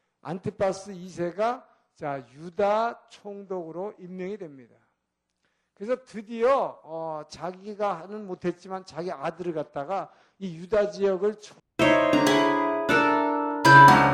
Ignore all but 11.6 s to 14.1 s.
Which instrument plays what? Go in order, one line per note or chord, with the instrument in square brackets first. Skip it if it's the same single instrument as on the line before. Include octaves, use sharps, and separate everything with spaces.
[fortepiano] D#4 E4 [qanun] C5 C#5
[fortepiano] D3 [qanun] A#5
[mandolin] E4 [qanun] G#4
[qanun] D4 A4 A#4 [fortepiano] F#6
[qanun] C#3 D4 E4 [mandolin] B5 G6
[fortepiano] C#2 F3 A#5 [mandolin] F#4